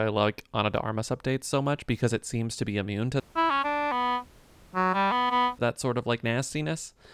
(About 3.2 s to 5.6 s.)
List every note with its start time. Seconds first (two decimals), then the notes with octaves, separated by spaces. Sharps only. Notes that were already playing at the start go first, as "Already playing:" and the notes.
3.36 E4
3.50 C#4
3.64 D4
3.91 B3
4.75 F#3
4.93 G3
5.11 B3
5.30 B3